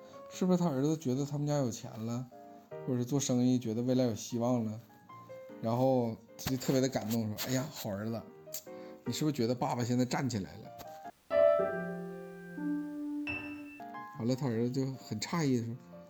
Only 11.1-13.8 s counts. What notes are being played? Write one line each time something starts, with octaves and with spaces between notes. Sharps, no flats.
D5 E5
F3 G4
D4
E7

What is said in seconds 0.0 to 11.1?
是不是他儿子觉得他们家有钱了，或者是做生意觉得未来有希望了？然后他就特别的感动，说：“哎呀，好儿子，你是不是觉得爸爸现在站起来了？”